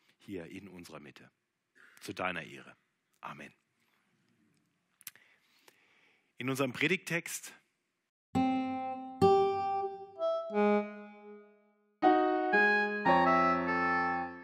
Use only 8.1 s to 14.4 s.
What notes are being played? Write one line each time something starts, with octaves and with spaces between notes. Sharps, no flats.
C4
G4
E5
G#3
D#4 F#4 F#5
G#3 G#5
F2 C#5 A#5
E5
A4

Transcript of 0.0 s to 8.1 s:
hier in unserer Mitte, zu deiner Ehre. Amen. In unserem Predigttext